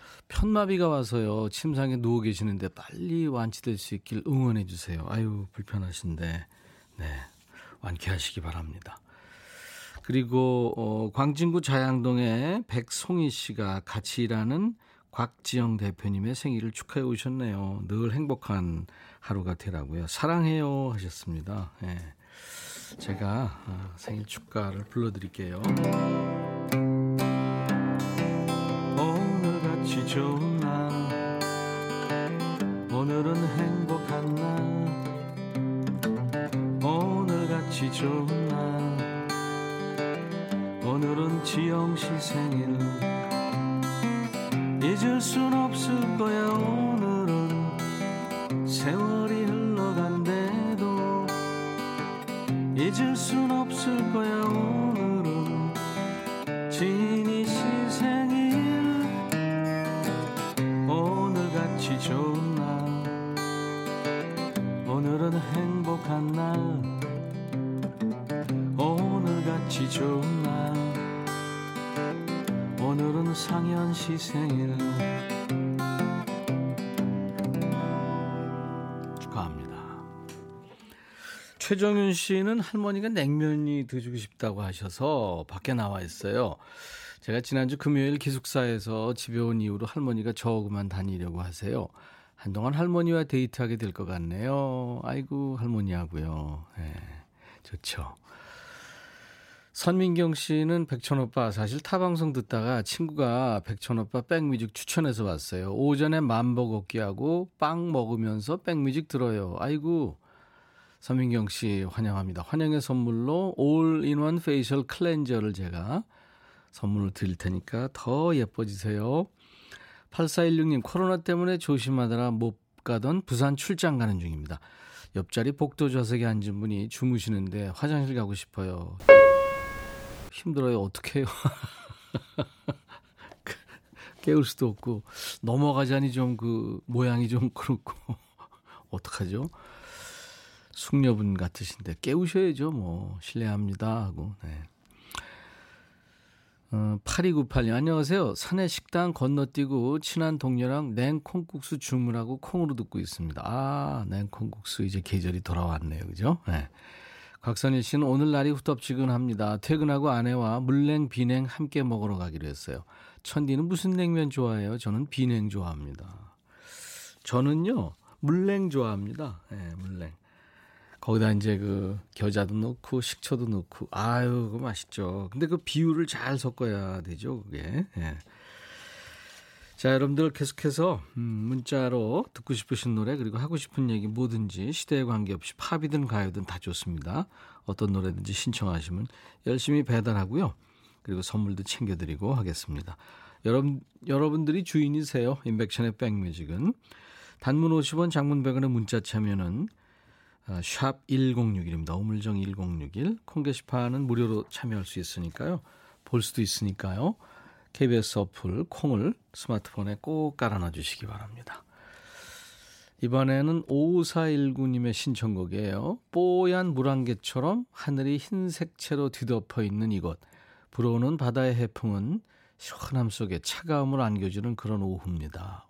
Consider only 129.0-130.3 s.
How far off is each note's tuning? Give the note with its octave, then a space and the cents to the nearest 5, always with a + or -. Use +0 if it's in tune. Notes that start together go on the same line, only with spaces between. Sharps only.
C#5 -25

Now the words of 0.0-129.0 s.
편마비가 와서요. 침상에 누워 계시는데 빨리 완치될 수 있길 응원해 주세요. 아유 불편하신데 네 완쾌하시기 바랍니다. 그리고 어, 광진구 자양동에 백송희 씨가 같이 일하는 곽지영 대표님의 생일을 축하해 오셨네요. 늘 행복한 하루가 되라고요. 사랑해요 하셨습니다. 네. 제가 어, 생일 축가를 불러드릴게요. 오늘같이 좋은 날. 오늘은 행복한 날. 오늘같이 좋은 날. 오늘은 지영씨 생일. 잊을 순 없을 거야 오늘은. 세월이 흘러간대도 잊을 순 없을 거야 오늘은. 지니 오늘같이 좋은 날 오늘은 행복한 날 오늘같이 좋은 날 오늘은 상현 씨 생일 축하합니다. 최정윤 씨는 할머니가 냉면이 드시고 싶다고 하셔서 밖에 나와 있어요. 제가 지난주 금요일 기숙사에서 집에 온 이후로 할머니가 저그만 다니려고 하세요. 한동안 할머니와 데이트하게 될 것 같네요. 아이고 할머니하고요. 네, 좋죠. 선민경 씨는 백천오빠 사실 타방송 듣다가 친구가 백천오빠 백뮤직 추천해서 왔어요. 오전에 만보 걷기하고 빵 먹으면서 백뮤직 들어요. 아이고 선민경 씨 환영합니다. 환영의 선물로 all-in-one facial cleanser를 제가 선물로 드릴 테니까 더 예뻐지세요. 8416님 코로나 때문에 조심하느라 못 가던 부산 출장 가는 중입니다. 옆자리 복도 좌석에 앉은 분이 주무시는데 화장실 가고 싶어요.